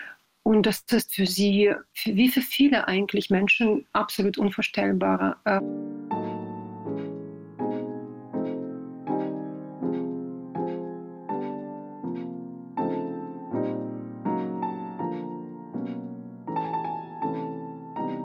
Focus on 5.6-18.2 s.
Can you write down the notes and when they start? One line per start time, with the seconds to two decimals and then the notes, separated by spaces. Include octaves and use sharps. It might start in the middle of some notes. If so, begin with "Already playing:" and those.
Already playing: D3 G3 A#3 D4
6.11 A2 F#3 A#3 D#4 A5
6.85 E3 G#3 C#4
7.59 B2 G#3 C4 D#4 G#5
8.33 C3 F3 A3 C4 D#4
9.07 D#3 G3 C4 D#4 G#5
9.81 C3 F3 G#3 C4
10.55 F3 G#3 C4 G#5
11.29 D3 G3 B3 D4 A5
12.03 C3 F3 A#3
12.77 C#3 F3 A3 C4 D#4 A5
13.51 A#2 G3 C4 D#4
14.25 C#3 F#3 A#3 D#4 A#5
14.62 A5
14.99 D3 F3 A#3 A#5
15.73 B2 F#3 A#3 C#4
16.47 E3 A3 C#4 A#5
16.56 A5
16.65 G#5
16.73 A5
16.84 G#5
17.22 C3 E3 A3 C#4 A5
17.96 C3 E3 G3 B3 D#4 A#5